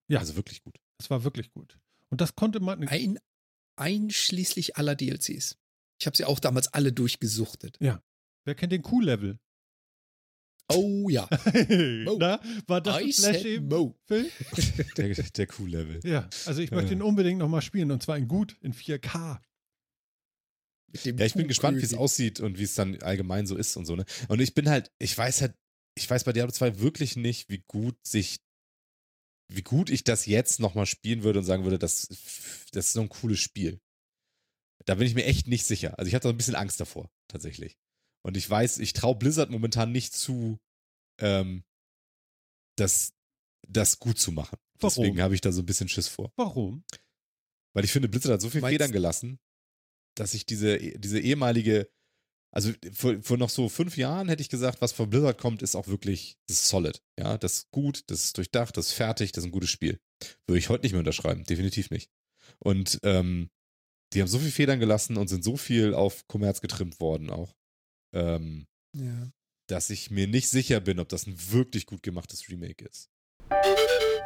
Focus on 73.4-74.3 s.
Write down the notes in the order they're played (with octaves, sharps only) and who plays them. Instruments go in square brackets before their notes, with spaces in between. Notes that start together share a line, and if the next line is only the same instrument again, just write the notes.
[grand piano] D5 G5
[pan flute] G4
A4
B4
A4